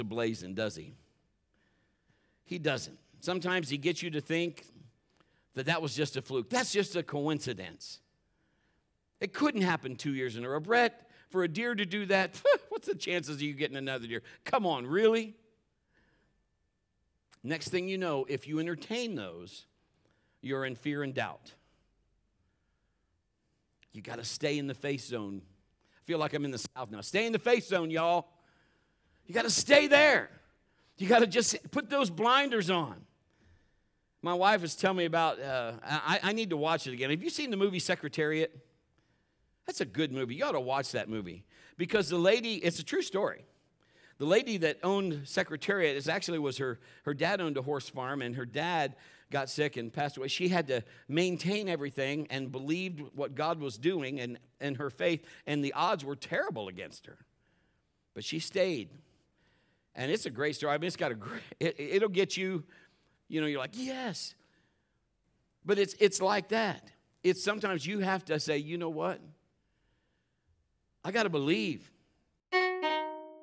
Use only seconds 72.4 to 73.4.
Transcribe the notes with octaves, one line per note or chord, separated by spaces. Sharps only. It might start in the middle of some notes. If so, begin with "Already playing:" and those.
F#4
D#4